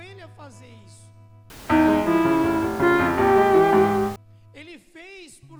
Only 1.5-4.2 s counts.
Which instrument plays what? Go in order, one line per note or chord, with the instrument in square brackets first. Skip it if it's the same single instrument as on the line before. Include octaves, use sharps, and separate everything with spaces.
[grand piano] E2 [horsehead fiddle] D#4
[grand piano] G#3
[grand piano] F3 [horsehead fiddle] E4
[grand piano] C#3
F1
F1
[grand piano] C#3 [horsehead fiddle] F4
[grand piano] F2
[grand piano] A#1 [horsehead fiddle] G4
[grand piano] G#3
E3
G#2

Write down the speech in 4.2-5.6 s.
Ele fez por